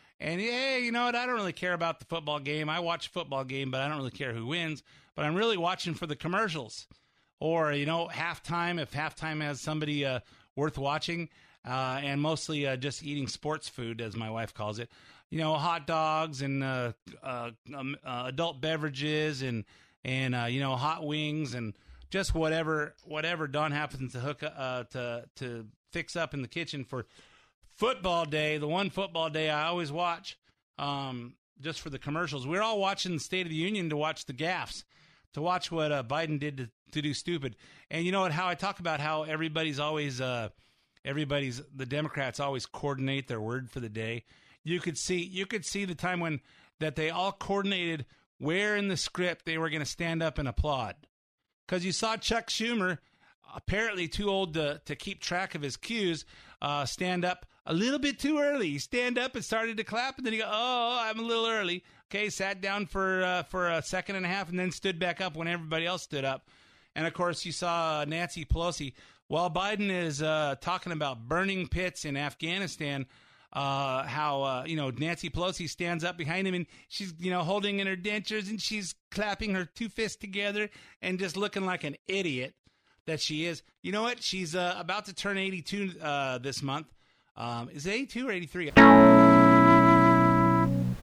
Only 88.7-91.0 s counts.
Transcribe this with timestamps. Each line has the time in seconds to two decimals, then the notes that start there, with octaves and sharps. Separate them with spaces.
88.77 B1 A3 C#4 E4 A#5